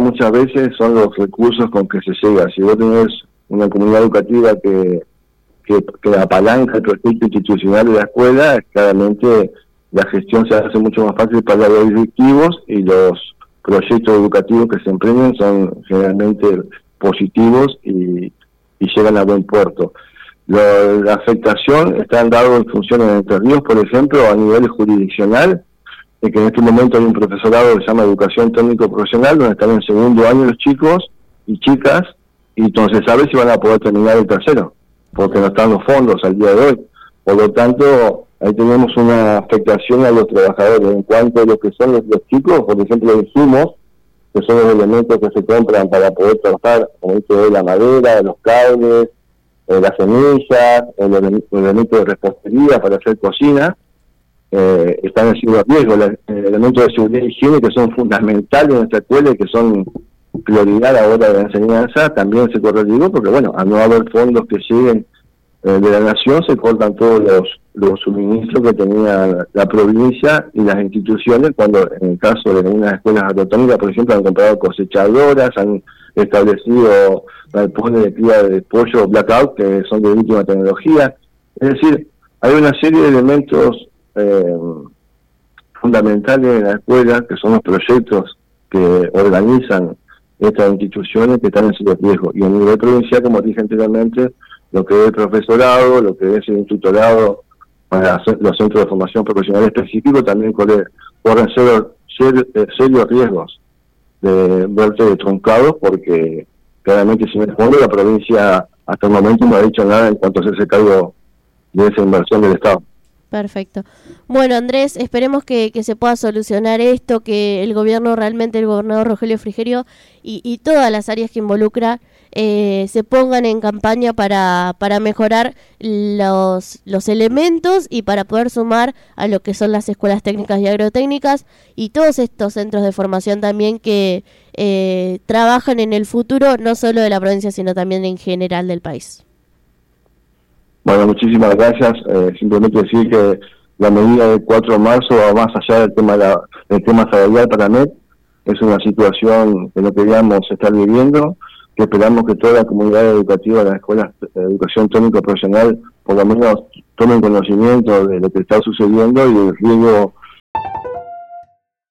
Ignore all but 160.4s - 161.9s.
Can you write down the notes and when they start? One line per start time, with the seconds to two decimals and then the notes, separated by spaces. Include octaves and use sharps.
160.55 A5
160.65 G5
160.75 A5
160.84 B4
160.94 F5